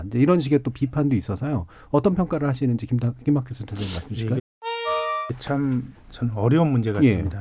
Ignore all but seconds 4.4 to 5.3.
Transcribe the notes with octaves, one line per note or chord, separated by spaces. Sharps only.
A#4
D#5 D6